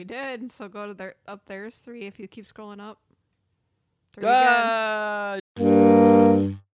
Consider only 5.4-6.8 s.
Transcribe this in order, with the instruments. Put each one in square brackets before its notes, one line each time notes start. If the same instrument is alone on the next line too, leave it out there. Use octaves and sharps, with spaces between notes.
[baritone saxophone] G2 [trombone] A#3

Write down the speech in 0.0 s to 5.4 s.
did. So go to there. Up there's three. If you keep scrolling up. Three again. Ah,